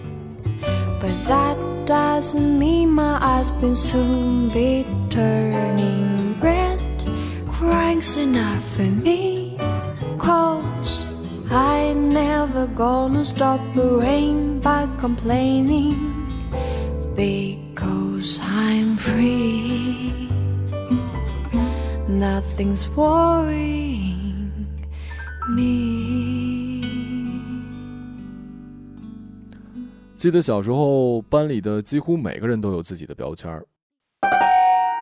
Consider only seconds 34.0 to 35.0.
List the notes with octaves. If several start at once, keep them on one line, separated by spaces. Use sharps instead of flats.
G5
F#5
A#5